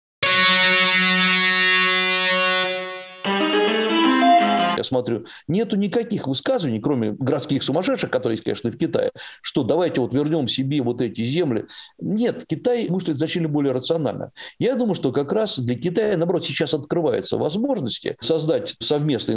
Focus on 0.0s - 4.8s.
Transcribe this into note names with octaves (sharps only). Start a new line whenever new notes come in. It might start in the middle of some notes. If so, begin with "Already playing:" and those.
F#4 C#5
G3
D#4
G#4
A3
E4
C4
F5
G#2
F3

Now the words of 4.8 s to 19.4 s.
я смотрю, нету никаких высказываний, кроме городских сумасшедших, которые есть, конечно, в Китае, что давайте вот вернем себе вот эти земли. Нет, Китай мыслит значительно более рационально. Я думаю, что как раз для Китая, наоборот, сейчас открываются возможности создать совместные,